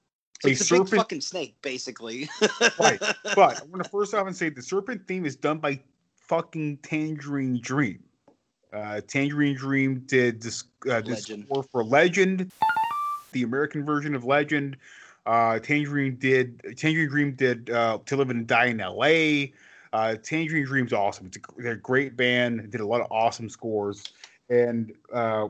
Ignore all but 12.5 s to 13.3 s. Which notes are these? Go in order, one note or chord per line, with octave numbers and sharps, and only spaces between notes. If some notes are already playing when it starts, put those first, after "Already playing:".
A5
F6
A5
A#5
D6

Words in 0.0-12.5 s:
a it's a big serpent. fucking snake, basically. right, but I want to first off and say the serpent theme is done by fucking Tangerine Dream. Uh, Tangerine Dream did this, uh, this score for Legend,